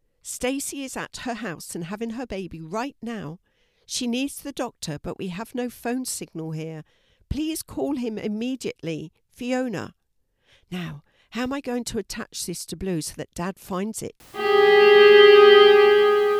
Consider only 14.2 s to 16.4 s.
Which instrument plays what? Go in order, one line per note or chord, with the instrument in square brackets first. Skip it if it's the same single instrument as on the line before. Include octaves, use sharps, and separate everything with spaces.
[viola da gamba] G4 G#4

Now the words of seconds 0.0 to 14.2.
Stacey is at her house and having her baby right now. She needs the doctor, but we have no phone signal here. Please call him immediately. Fiona. Now, how am I going to attach this to Blue so that Dad finds it?